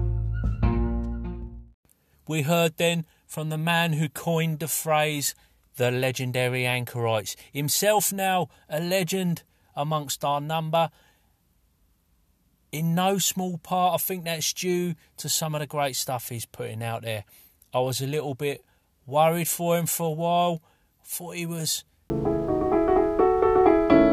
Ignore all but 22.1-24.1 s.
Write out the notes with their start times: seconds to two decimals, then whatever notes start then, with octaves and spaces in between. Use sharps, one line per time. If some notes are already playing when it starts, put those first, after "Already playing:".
Already playing: C#2 C#3 E3 A3
22.25 E4 G#4
22.48 D#4 F#4
22.61 F#4
22.72 E4 G#4
22.88 F#4
22.96 E4 G#4
23.19 F#4 A4
23.42 F#4 A4
23.55 F#4
23.66 E4 G#4
23.90 D#3 A3 C#4 E4